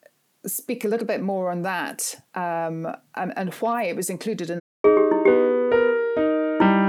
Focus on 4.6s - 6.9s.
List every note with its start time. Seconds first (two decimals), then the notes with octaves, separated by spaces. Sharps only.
4.84 D#4 G#4
4.97 G4
5.11 E4
5.25 B3 G4
5.72 A#4
6.17 D#4
6.60 G3 E4